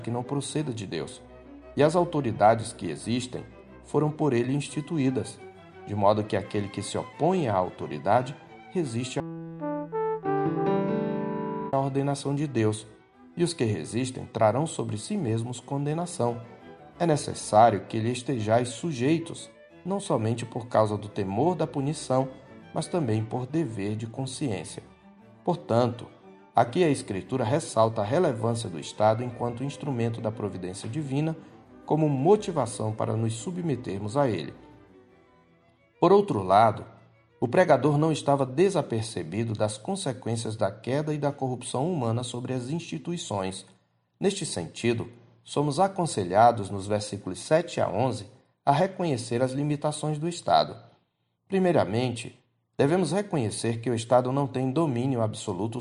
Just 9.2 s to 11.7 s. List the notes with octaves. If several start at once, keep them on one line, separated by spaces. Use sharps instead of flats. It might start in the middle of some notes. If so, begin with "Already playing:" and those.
Already playing: E3
D4
A4
D3 G4
E3
G4
G3
A3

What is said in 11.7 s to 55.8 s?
à ordenação de Deus, e os que resistem trarão sobre si mesmos condenação. É necessário que lhe estejais sujeitos, não somente por causa do temor da punição, mas também por dever de consciência. Portanto, Aqui a Escritura ressalta a relevância do Estado enquanto instrumento da providência divina, como motivação para nos submetermos a ele. Por outro lado, o pregador não estava desapercebido das consequências da queda e da corrupção humana sobre as instituições. Neste sentido, somos aconselhados nos versículos 7 a 11 a reconhecer as limitações do Estado. Primeiramente, Devemos reconhecer que o Estado não tem domínio absoluto